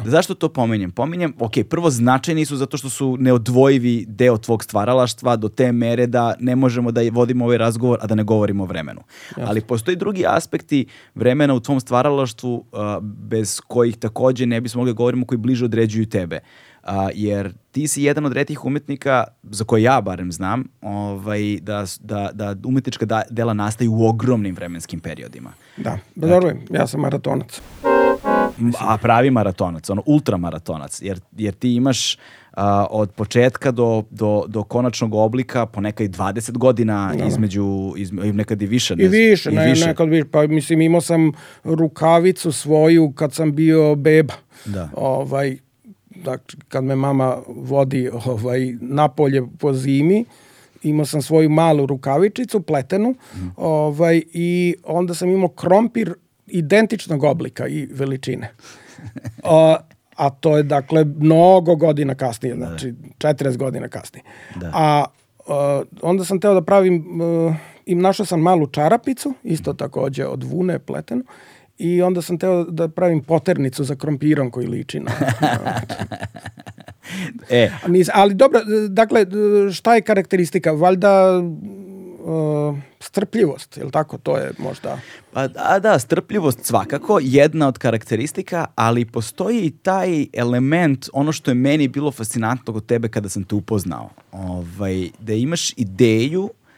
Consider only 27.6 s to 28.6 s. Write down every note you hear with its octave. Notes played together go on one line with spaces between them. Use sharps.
B3 C#4 G4 A#4 C5
F#3 G#3 B3 C#4 B4 C5